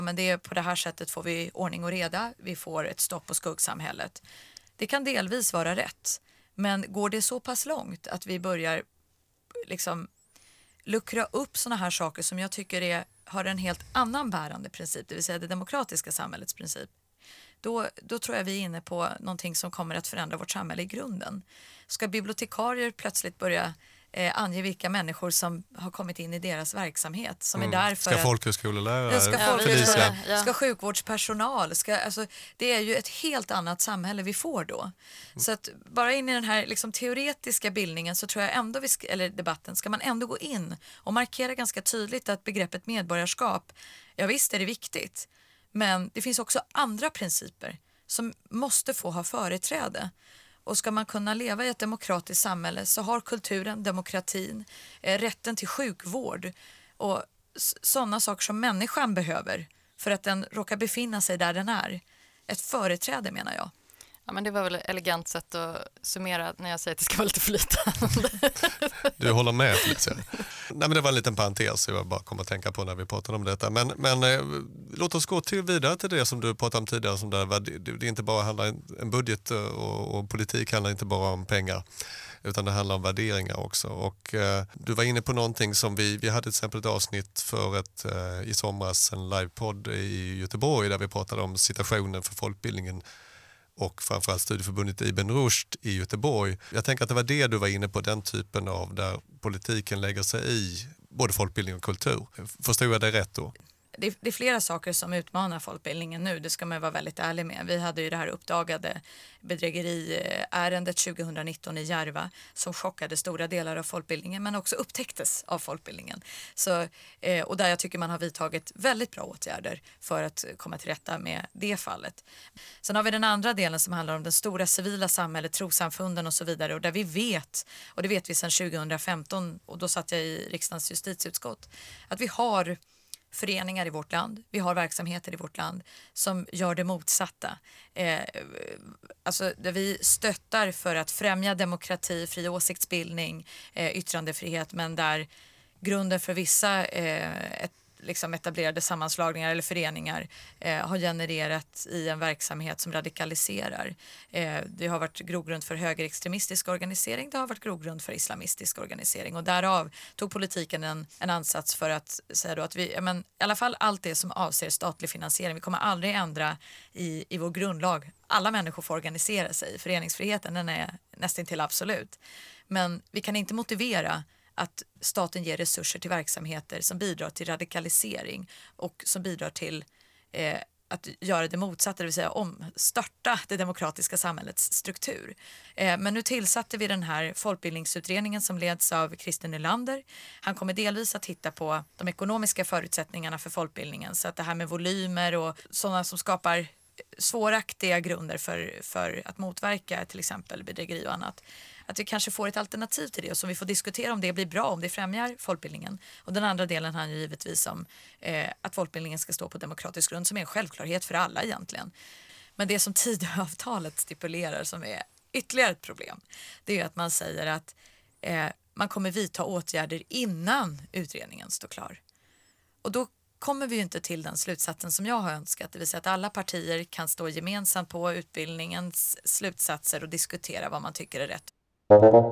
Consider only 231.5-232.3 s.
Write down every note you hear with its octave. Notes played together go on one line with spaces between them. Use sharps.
G#2
A2
A#2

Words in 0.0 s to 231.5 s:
men det är på det här sättet får vi ordning och reda, vi får ett stopp på skuggsamhället. Det kan delvis vara rätt, men går det så pass långt att vi börjar liksom luckra upp sådana här saker som jag tycker är, har en helt annan bärande princip, det vill säga det demokratiska samhällets princip, då, då tror jag vi är inne på någonting som kommer att förändra vårt samhälle i grunden. Ska bibliotekarier plötsligt börja eh, ange vilka människor som har kommit in i deras verksamhet. Som Mm. är där för Ska att, folkhögskolelärare, ska, Felicia. Ja. ska sjukvårdspersonal, ska, alltså, det är ju ett helt annat samhälle vi får då. Så att bara in i den här liksom, teoretiska bildningen så tror jag ändå, vi ska, eller debatten, ska man ändå gå in och markera ganska tydligt att begreppet medborgarskap, ja visst är det viktigt, men det finns också andra principer som måste få ha företräde. Och ska man kunna leva i ett demokratiskt samhälle så har kulturen, demokratin, eh, rätten till sjukvård och sådana saker som människan behöver för att den råkar befinna sig där den är. Ett företräde menar jag. Ja, men det var väl ett elegant sätt att summera när jag säger att det ska vara lite flytande. Du håller med Felicia? Nej, men det var en liten parentes jag bara kom att tänka på när vi pratade om detta. Men, men eh, låt oss gå till, vidare till det som du pratade om tidigare. Som där, det, det inte bara handlar, en budget eh, och, och politik handlar inte bara om pengar utan det handlar om värderingar också. Och, eh, du var inne på någonting som vi, vi hade till exempel ett avsnitt för ett, eh, i somras, en livepodd i Göteborg där vi pratade om situationen för folkbildningen och framförallt studieförbundet Ibn Rushd i Göteborg. Jag tänker att det var det du var inne på, den typen av där politiken lägger sig i både folkbildning och kultur. Förstod jag det rätt då? Det, är, det är flera saker som utmanar folkbildningen nu, det ska man vara väldigt ärlig med. Vi hade ju det här uppdagade bedrägeriärendet 2019 i Järva som chockade stora delar av folkbildningen men också upptäcktes av folkbildningen. Så, eh, och där jag tycker man har vidtagit väldigt bra åtgärder för att komma till rätta med det fallet. Sen har vi den andra delen som handlar om det stora civila samhället, trossamfunden och så vidare och där vi vet, och det vet vi sedan 2015 och då satt jag i riksdagens justitieutskott, att vi har föreningar i vårt land, vi har verksamheter i vårt land som gör det motsatta. Eh, alltså där vi stöttar för att främja demokrati, fri åsiktsbildning, eh, yttrandefrihet men där grunden för vissa eh, ett, liksom etablerade sammanslagningar eller föreningar eh, har genererat i en verksamhet som radikaliserar. Eh, det har varit grogrund för högerextremistisk organisering, det har varit grogrund för islamistisk organisering och därav tog politiken en, en ansats för att säga då att vi, ja, men, i alla fall allt det som avser statlig finansiering, vi kommer aldrig ändra i, i vår grundlag. Alla människor får organisera sig, föreningsfriheten den är nästan till absolut. Men vi kan inte motivera att staten ger resurser till verksamheter som bidrar till radikalisering och som bidrar till eh, att göra det motsatta, det vill säga omstörta det demokratiska samhällets struktur. Eh, men nu tillsatte vi den här folkbildningsutredningen som leds av Christer Nylander. Han kommer delvis att titta på de ekonomiska förutsättningarna för folkbildningen så att det här med volymer och sådana som skapar svåraktiga grunder för, för att motverka till exempel bedrägeri och annat. Att vi kanske får ett alternativ till det och som vi får diskutera om det blir bra, om det främjar folkbildningen. Och den andra delen handlar ju givetvis om eh, att folkbildningen ska stå på demokratisk grund som är en självklarhet för alla egentligen. Men det som Tidöavtalet stipulerar som är ytterligare ett problem, det är att man säger att eh, man kommer vidta åtgärder innan utredningen står klar. Och då kommer vi ju inte till den slutsatsen som jag har önskat, det vill säga att alla partier kan stå gemensamt på utbildningens slutsatser och diskutera vad man tycker är rätt